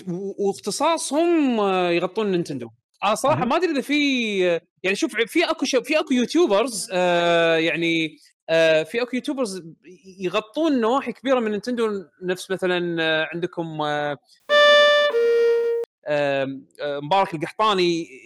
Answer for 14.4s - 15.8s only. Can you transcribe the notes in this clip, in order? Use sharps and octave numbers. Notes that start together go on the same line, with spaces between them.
D5
A#4